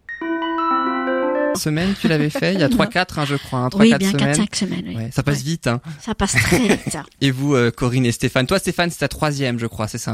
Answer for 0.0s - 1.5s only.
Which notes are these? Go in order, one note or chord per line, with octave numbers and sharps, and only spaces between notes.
A#6
E4
B5
E6
C4
F4
C5
D4
D5